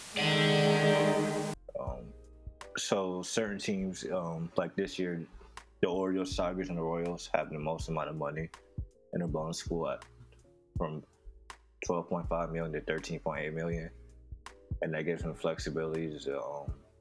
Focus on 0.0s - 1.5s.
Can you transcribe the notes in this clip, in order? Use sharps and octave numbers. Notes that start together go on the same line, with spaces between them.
D3 D#3 G#3 G4 D5 F#5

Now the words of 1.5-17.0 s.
Um, so certain teams, um, like this year, the Orioles, Tigers, and the Royals have the most amount of money in a bonus pool at from 12.5 million to 13.8 million, and that gives them flexibility to, um,